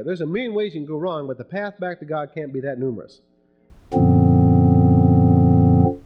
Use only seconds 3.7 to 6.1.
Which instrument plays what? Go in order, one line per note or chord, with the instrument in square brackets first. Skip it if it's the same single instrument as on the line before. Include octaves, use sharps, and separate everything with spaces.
[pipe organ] F#2 A#2 D3 F3 B3 C4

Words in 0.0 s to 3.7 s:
There's a million ways you can go wrong, but the path back to God can't be that numerous.